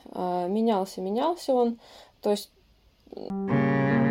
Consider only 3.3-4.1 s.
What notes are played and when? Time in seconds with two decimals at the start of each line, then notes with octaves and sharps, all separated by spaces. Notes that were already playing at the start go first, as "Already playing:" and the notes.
Already playing: G3
3.49 A#2 C#3
3.90 A#2